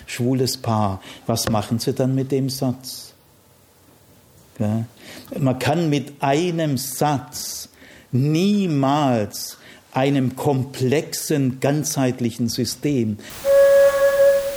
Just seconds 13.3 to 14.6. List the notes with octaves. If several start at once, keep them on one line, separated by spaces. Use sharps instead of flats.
C#5